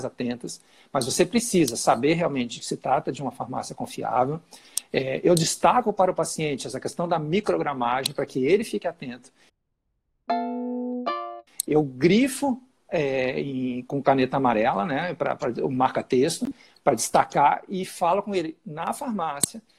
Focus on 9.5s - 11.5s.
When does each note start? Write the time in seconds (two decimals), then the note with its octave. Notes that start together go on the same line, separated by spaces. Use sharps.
10.30 B3 A4 F5
11.06 F4 D5 F5